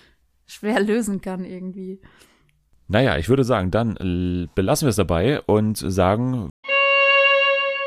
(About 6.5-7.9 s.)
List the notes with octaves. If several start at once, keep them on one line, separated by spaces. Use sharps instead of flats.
C#5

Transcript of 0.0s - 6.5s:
schwer lösen kann irgendwie. Naja, ich würde sagen, dann äh, belassen wir es dabei und sagen